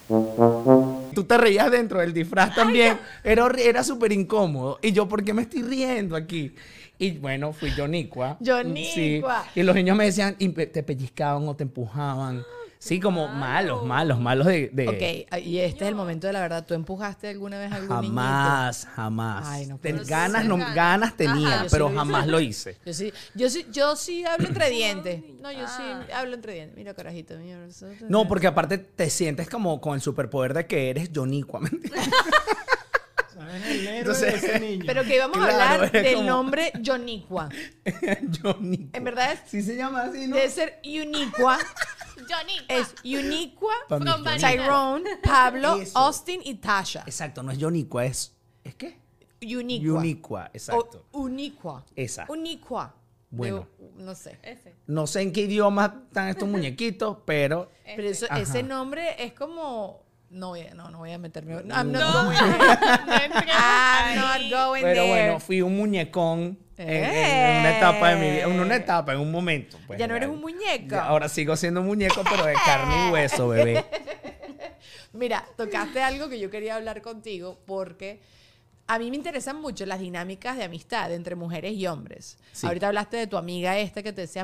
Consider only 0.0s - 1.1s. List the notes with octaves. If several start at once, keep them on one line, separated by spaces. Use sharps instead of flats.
A2
A#2
C3